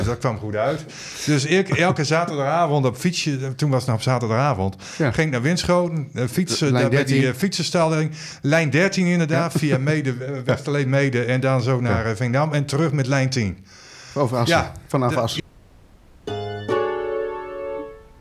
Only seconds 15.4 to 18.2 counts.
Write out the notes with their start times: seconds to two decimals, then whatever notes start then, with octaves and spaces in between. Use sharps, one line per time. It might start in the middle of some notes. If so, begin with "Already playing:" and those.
16.27 G#2 G#4 F5 F#6 A6
16.68 D4 F#4 G#4 A4 C#5